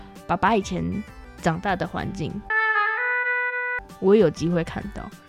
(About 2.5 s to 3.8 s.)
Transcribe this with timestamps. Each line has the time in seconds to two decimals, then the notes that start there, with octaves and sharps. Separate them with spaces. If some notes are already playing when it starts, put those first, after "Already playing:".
Already playing: A4
2.76 G#4
2.86 A4
2.98 B4
3.25 B4
3.51 B4